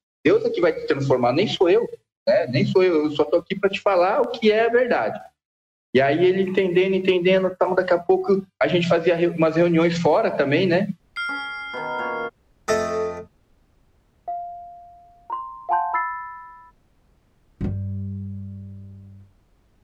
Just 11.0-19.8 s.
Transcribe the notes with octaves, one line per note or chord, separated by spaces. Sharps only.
F6 C7
C#4
B2 D#3
A#2 C#5
F2 A3 A4 D#5
F5
A#5 C6
F5 F#5 G#5 A5 C6 G6
B5 E6 A6 C7
G2 G3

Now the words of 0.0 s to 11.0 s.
Deus é que vai te transformar, nem sou eu, né? Nem sou eu, eu só tô aqui para te falar o que é a verdade. E aí ele entendendo, entendendo, tal, daqui a pouco a gente fazia umas reuniões fora também, né?